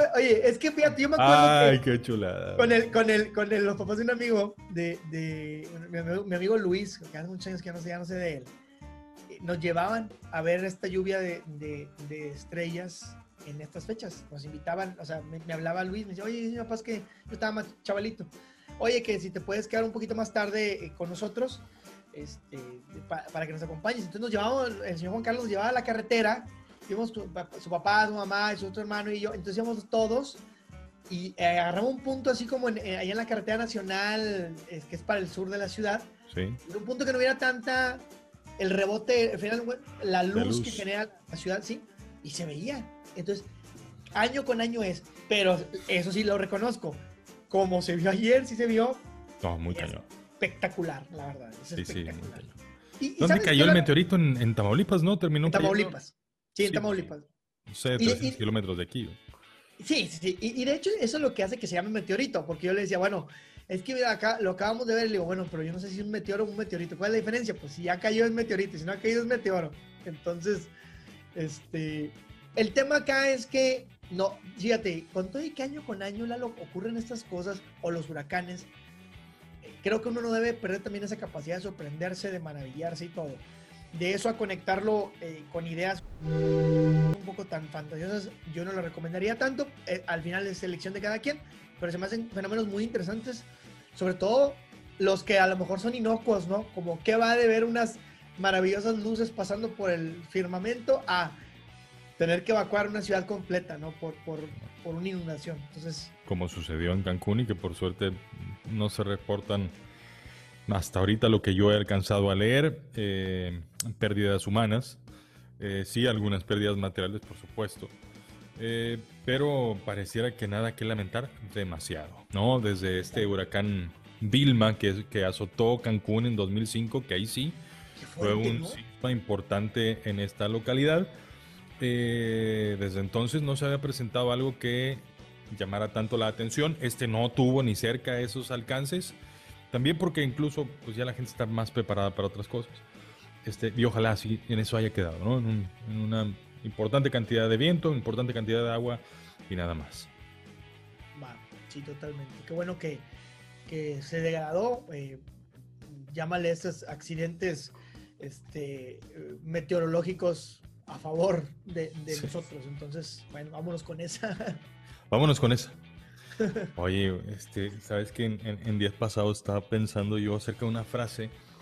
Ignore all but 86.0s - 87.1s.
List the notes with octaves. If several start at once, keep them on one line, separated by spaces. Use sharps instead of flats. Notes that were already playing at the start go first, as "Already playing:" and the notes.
D#3 G4 B4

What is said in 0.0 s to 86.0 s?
oye, es que fíjate, yo me acuerdo que- Ay, qué chulada. Con el, con el, con el, los papás de un amigo, de, de mi, amigo, mi amigo Luis, que hace muchos años que ya no sé, ya no sé de él, nos llevaban a ver esta lluvia de, de- de estrellas en estas fechas. Nos invitaban, o sea, me, me hablaba Luis, me decía, oye, mi papá, es que yo estaba más chavalito. Oye, que si te puedes quedar un poquito más tarde eh, con nosotros, este, pa- para que nos acompañes. Entonces nos llevamos, el señor Juan Carlos nos llevaba a la carretera, íbamos su, pa- su papá, su mamá, y su otro hermano y yo, entonces íbamos todos y eh, agarramos un punto así como en, eh, ahí en la carretera nacional, que es para el sur de la ciudad, Sí. en un punto que no hubiera tanta el rebote, al final, la luz, luz. que genera la ciudad, sí, y se veía. Entonces, año con año es, pero eso sí lo reconozco, como se vio ayer, sí se vio No, muy Es cañón. espectacular, la verdad. Es Sí, sí, espectacular. cañón. Y- ¿Dónde ¿sabes cayó el La- meteorito? En, en Tamaulipas, ¿no? Terminó En cayendo, Tamaulipas. Sí, en Sí, Tamaulipas. No sé, Y- 300 y- kilómetros de aquí. Sí, sí, sí. Y, y de hecho eso es lo que hace que se llame meteorito, porque yo le decía, bueno, es que mira, acá lo acabamos de ver, y le digo, bueno, pero yo no sé si es un meteoro o un meteorito. ¿Cuál es la diferencia? Pues si ya cayó es meteorito, si no ha caído es meteoro. Entonces, este, el tema acá es que, no, fíjate, con todo y que año con año Lalo, ocurren estas cosas, o los huracanes, eh, creo que uno no debe perder también esa capacidad de sorprenderse, de maravillarse y todo. De eso a conectarlo eh, con ideas